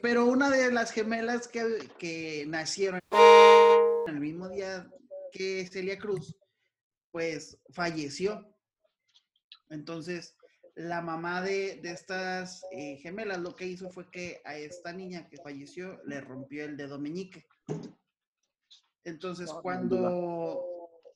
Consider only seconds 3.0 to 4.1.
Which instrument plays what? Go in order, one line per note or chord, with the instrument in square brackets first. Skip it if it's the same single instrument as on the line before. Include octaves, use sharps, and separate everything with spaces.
[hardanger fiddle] G#3 A#4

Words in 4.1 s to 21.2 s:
el mismo día que Celia Cruz, pues falleció. Entonces, la mamá de, de estas eh, gemelas lo que hizo fue que a esta niña que falleció le rompió el dedo meñique. Entonces, cuando